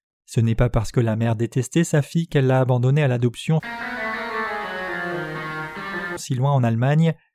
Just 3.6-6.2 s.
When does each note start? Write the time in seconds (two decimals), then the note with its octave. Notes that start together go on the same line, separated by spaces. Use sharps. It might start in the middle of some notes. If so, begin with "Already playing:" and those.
3.64 A#3
3.81 B3
3.97 A3
4.14 A#3
4.30 A3
4.46 G#3
4.62 F#3
4.87 F3
5.11 D#3
5.36 D#3
5.76 G3
5.93 F3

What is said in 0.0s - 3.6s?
Ce n'est pas parce que la mère détestait sa fille qu'elle l'a abandonnée à l'adoption